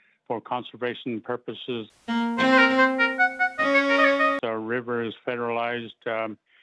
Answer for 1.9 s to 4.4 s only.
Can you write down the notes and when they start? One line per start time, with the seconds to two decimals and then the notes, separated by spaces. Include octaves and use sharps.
2.08 A#3
2.38 C4 C5
2.51 C5
2.58 A#4
2.78 C5
2.99 A#4
3.19 F#5
3.40 F#5
3.59 C#4 D#5
3.74 C#5
3.89 A#4
3.98 D#5
4.05 C#5
4.19 D#5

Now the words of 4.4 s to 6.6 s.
Our river is federalized um,